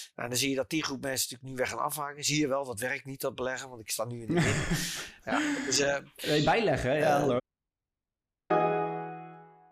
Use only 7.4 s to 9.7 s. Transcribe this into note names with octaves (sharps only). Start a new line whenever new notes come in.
E3 F#4 G#4 D#5 G#5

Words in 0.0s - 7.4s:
Nou, dan zie je dat die groep mensen natuurlijk nu weer gaan afhaken. Zie je wel, dat werkt niet, dat beleggen. Want ik sta nu in de ja, dus, uh, bijleggen, ja, hallo.